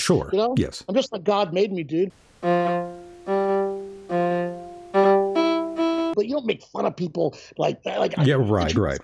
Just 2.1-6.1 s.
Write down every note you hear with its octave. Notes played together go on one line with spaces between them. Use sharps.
F3
G3
F3
G3
E4
E4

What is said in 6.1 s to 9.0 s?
But you don't make fun of people like that. Like Yeah, I- right, it should right, right.